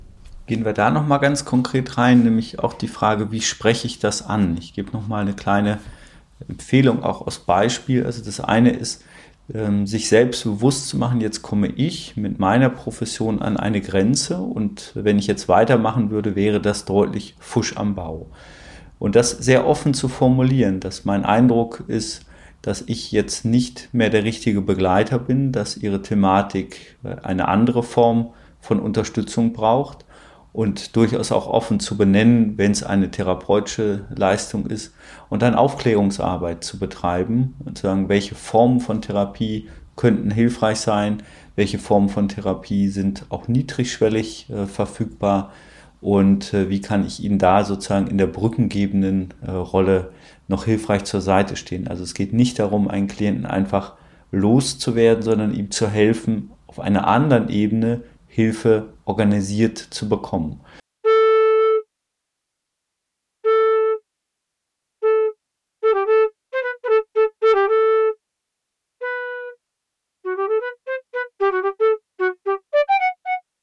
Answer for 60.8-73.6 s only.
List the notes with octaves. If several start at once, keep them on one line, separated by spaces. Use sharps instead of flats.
A4
A4
A4
A4
G4
A4
C5
B4
B4
A4
A4
A4
G4
A4
B4
F#4
G4
A4
B4
C5
B4
G4
F#4
G4
A4
F#4
G4
D5
G5
F#5
F#5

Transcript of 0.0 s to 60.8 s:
Gehen wir da nochmal ganz konkret rein, nämlich auch die Frage, wie spreche ich das an? Ich gebe nochmal eine kleine Empfehlung auch aus Beispiel. Also das eine ist, ähm, sich selbst bewusst zu machen, jetzt komme ich mit meiner Profession an eine Grenze und wenn ich jetzt weitermachen würde, wäre das deutlich Fusch am Bau. Und das sehr offen zu formulieren, dass mein Eindruck ist, dass ich jetzt nicht mehr der richtige Begleiter bin, dass ihre Thematik eine andere Form von Unterstützung braucht und durchaus auch offen zu benennen, wenn es eine therapeutische Leistung ist und dann Aufklärungsarbeit zu betreiben und zu sagen, welche Formen von Therapie könnten hilfreich sein, welche Formen von Therapie sind auch niedrigschwellig äh, verfügbar und äh, wie kann ich Ihnen da sozusagen in der brückengebenden äh, Rolle noch hilfreich zur Seite stehen. Also es geht nicht darum, einen Klienten einfach loszuwerden, sondern ihm zu helfen, auf einer anderen Ebene Hilfe organisiert zu bekommen.